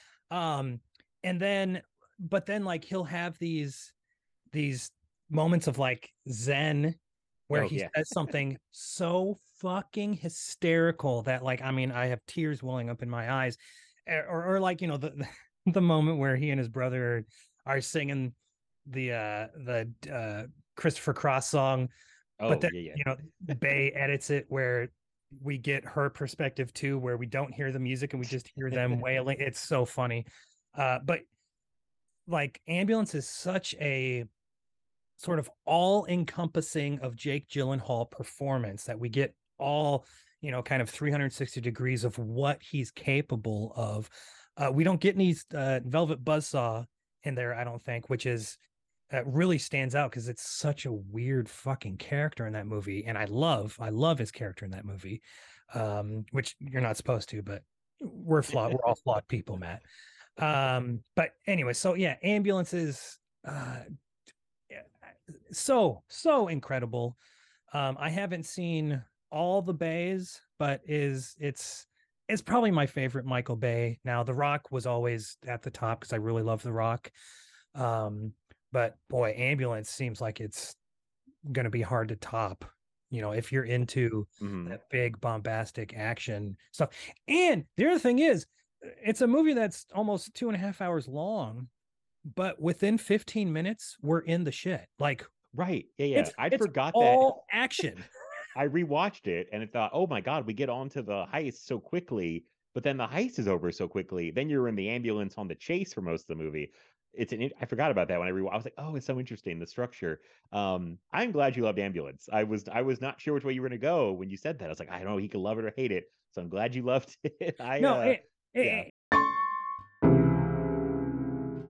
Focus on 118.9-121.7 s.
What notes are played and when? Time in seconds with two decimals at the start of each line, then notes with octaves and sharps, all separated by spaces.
119.12 C6 C#6 A6
120.02 C#2 C3 E3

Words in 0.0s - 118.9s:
Um and then but then like he'll have these these moments of like zen where Oh, he yeah. says something so fucking hysterical that like I mean I have tears welling up in my eyes Eh, or or like you know the the moment where he and his brother are, are singing the uh the uh Christopher Cross song Oh but then yeah, yeah. you know bay edits it where we get her perspective too where we don't hear the music and we just hear them wailing it's so funny uh but like ambulance is such a sort of all encompassing of jake gyllenhaal performance that we get all you know kind of 360 degrees of what he's capable of. Uh we don't get any uh velvet buzzsaw in there i don't think which is uh, really stands out because it's such a weird fucking character in that movie and i love i love his character in that movie um which you're not supposed to but we're flawed we're all flawed people matt. Um but anyway so yeah ambulances uh so so incredible um i haven't seen all the bays but is it's it's probably my favorite michael bay now the rock was always at the top because i really love the rock um but boy ambulance seems like it's going to be hard to top you know, if you're into Mhm. that big bombastic action stuff. And the other thing is, it's a movie that's almost two and a half hours long, but within 15 minutes, we're in the shit. Like Right. Yeah, yeah. It's forgot that. all action. I rewatched it and I thought, oh my god, we get on to the heist so quickly, but then the heist is over so quickly. Then you're in the ambulance on the chase for most of the movie. It's an I forgot about that when I rewatched. I was like, oh, it's so interesting the structure. Um, I'm glad you loved ambulance. I was I was not sure which way you were gonna go when you said that. I was like, I don't know, he could love it or hate it. So I'm glad you loved it. I no, uh, it, it- yeah.